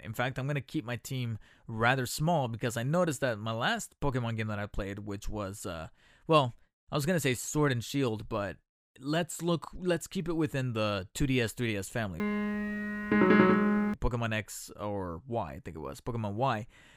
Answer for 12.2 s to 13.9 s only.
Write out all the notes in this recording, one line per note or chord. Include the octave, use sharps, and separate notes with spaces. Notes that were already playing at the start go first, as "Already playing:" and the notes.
Already playing: G#3
G#3
F#3
G#3
F#3
G#3